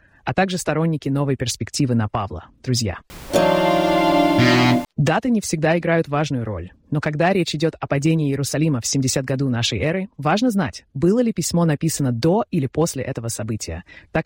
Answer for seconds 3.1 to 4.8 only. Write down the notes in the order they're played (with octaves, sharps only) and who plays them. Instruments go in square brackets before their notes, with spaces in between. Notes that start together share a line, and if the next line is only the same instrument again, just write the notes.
[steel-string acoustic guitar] E3 F#3 D#4 [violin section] D4 F5 C6
[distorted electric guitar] B2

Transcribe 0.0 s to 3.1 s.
а также сторонники новой перспективы на Павла, друзья.